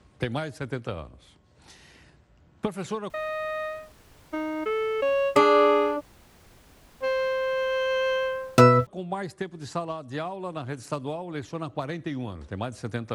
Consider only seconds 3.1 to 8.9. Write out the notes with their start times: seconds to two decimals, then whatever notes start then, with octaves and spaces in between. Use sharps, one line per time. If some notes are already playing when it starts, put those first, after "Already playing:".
3.14 D#5
4.33 D#4
4.66 A4
5.02 C#5
5.36 D4 G#4
7.03 C5
8.58 B2 B4 E5 E6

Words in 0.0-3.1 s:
tem mais de 70 anos. Professora